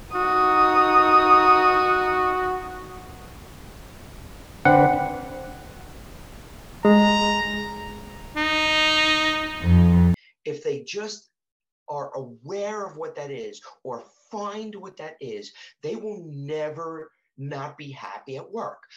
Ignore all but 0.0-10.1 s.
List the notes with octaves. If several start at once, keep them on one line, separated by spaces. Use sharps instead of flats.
D#4 F#4 D#6
D3 C4 D4 B4 F#5
G#3 A#5
D#4
F2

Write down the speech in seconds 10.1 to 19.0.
if they just are aware of what that is or find what that is, they will never not be happy at work.